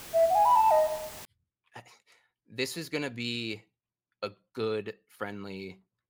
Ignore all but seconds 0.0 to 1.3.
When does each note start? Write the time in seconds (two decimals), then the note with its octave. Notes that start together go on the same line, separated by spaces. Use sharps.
0.14 E5
0.30 F#5
0.35 G#5
0.45 B5
0.56 A5
0.71 D#5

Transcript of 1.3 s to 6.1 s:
this is going to be a good, friendly